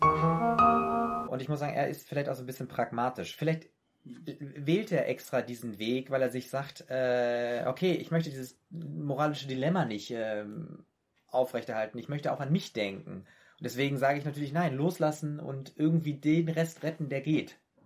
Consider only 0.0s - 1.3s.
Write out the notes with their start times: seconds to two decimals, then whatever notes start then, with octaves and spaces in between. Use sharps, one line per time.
0.02 D#3 C#6
0.21 E3
0.40 A#3
0.58 A#3 D#6
0.86 A#3